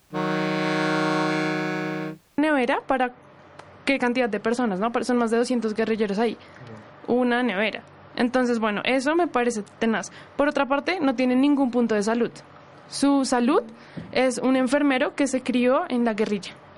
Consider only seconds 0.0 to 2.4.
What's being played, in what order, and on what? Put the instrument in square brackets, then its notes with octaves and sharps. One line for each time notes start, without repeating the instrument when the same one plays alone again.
[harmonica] D#3 F#3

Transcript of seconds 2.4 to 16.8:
nevera para qué cantidad de personas, ¿no? Son más de 200 guerrilleros ahí. Una nevera. Entonces, bueno, eso me parece tenaz. Por otra parte, no tienen ningún punto de salud. Su salud es un enfermero que se crió en la guerrilla.